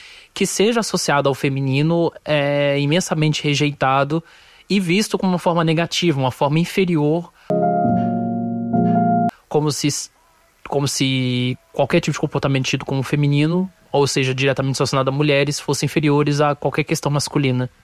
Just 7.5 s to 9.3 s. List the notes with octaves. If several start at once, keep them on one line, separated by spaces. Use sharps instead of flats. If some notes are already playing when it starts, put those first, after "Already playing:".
Already playing: C#3 F3 G#3 D#5 F5
F5
A#2 F#3
A#2 F3 G#3 F5
F5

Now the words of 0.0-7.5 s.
que seja associado ao feminino, é imensamente rejeitado e visto como uma forma negativa, uma forma inferior,